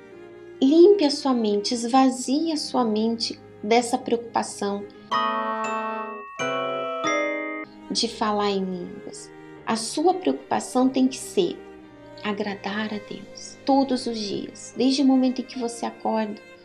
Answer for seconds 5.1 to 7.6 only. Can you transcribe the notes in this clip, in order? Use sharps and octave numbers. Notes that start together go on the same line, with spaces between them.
A3 B3 C#4 D#5 B5 C#6 D#6 A#6
B3 G#4 D#5 E7
C#3 F#3 C4 F#4 B4 E5 D7 F#7
G3 D#4 G#4 D#6 A#6 C7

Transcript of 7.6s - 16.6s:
de falar em línguas. A sua preocupação tem que ser agradar a Deus todos os dias, desde o momento em que você acorda